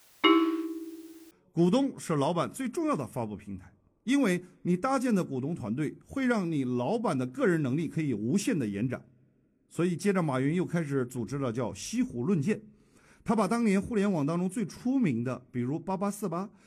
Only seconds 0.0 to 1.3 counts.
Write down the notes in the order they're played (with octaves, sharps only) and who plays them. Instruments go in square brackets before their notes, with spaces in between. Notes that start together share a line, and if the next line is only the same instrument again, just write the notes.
[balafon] D#4 E4 G4